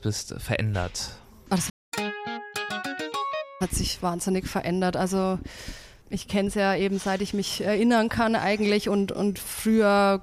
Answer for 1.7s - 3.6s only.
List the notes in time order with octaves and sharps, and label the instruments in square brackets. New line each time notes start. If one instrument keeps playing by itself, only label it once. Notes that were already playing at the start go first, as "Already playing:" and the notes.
[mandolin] A#4
[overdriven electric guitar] G#3 [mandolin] G#4
[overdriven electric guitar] A#3
[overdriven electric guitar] G#3 [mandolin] G#4
[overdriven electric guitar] G#3 [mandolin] F#4
[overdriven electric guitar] C#4 [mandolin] F#4
[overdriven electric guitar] D#4 [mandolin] A#4
[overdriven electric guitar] G#4 [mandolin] C#5
[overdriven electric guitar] D#5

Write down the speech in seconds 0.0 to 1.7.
bist, verändert? Das